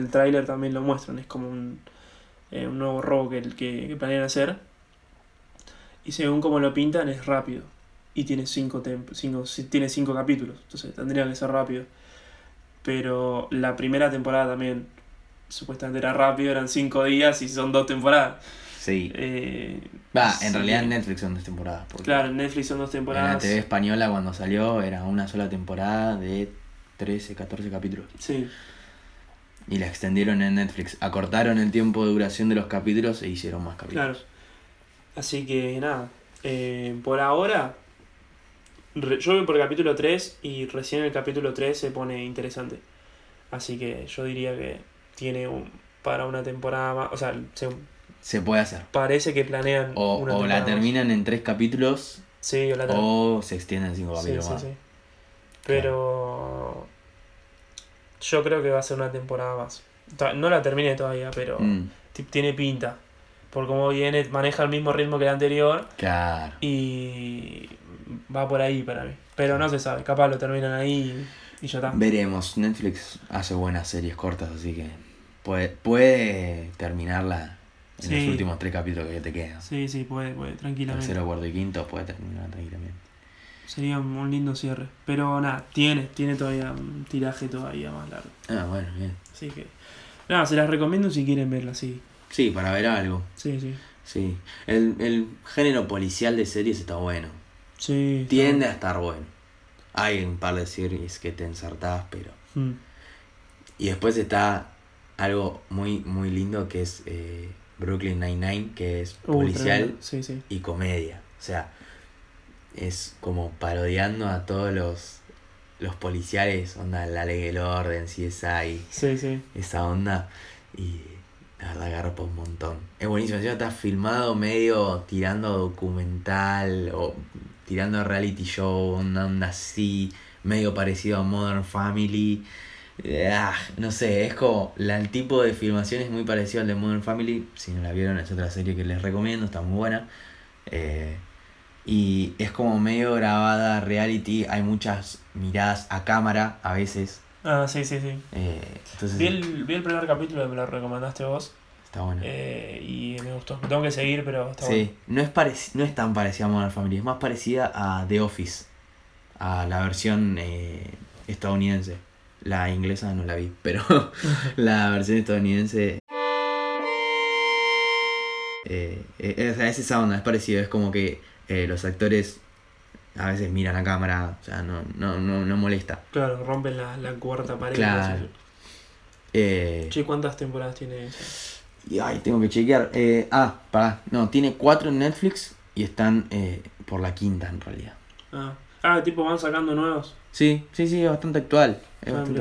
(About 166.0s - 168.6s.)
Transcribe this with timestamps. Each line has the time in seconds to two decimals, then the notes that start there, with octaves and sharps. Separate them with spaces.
166.12 D4 B4
166.82 A#4 C6